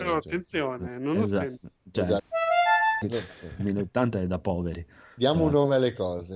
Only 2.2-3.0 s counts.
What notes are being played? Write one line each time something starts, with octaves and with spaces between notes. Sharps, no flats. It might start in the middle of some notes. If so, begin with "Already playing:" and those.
E5
F5
A5
A5